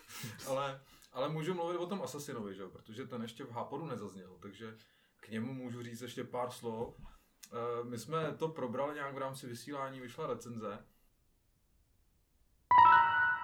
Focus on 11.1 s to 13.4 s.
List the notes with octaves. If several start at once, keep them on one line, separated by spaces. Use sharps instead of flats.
B5
A#5
E6
F#6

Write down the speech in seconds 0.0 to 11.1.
ale, ale můžu mluvit o tom Assassinovi, že? protože ten ještě v Hápodu nezazněl, takže k němu můžu říct ještě pár slov. Eh, my jsme to probrali nějak v rámci vysílání, vyšla recenze